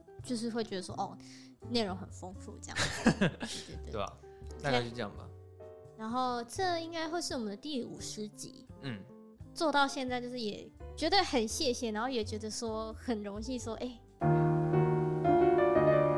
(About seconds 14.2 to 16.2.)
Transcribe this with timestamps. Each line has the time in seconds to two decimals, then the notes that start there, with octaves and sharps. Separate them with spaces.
14.21 D#2 D#3 F4
14.73 D#2 D#3 F#4
15.24 D2 D3 F4
15.41 F#4
15.58 D5
15.75 D2 D3 D#5
15.87 D#5
15.92 D5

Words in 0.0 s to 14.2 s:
就是会觉得说，哦，内容很丰富这样。对 对对。对吧？大概就这样吧。然后这应该会是我们的第五十集。嗯。做到现在就是也觉得很谢谢，然后也觉得说很荣幸说，哎。